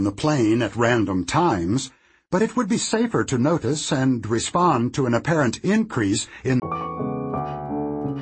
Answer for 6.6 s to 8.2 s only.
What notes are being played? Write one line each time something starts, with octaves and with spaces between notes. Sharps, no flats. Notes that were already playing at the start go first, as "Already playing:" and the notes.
E2 C#6
D6
C#6
C#3 G#3 B3
D2 D6
D3 A3 D4
C#3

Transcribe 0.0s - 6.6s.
the plain at random times, but it would be safer to notice and respond to an apparent increase in